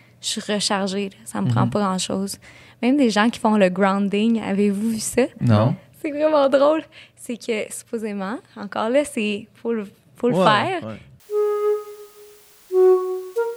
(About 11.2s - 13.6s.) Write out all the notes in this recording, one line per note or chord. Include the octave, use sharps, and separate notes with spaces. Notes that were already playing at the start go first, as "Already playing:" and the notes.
G#4
F#4
A#4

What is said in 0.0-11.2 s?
je suis rechargée. là. Ça me Mhm. prend pas grand-chose. Même des gens qui font le grounding, avez-vous vu ça? Non. C'est vraiment drôle. C'est que, supposément, encore là, c'est faut le, faut le Ouais, faire, ouais.